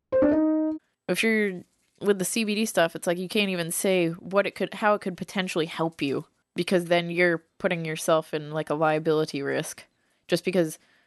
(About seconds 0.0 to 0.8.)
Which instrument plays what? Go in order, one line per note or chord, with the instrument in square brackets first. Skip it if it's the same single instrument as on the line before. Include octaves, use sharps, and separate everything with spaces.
[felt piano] C5
D4
D#4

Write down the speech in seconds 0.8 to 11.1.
if you're with the CBD stuff, it's like you can't even say what it could how it could potentially help you because then you're putting yourself in like a liability risk just because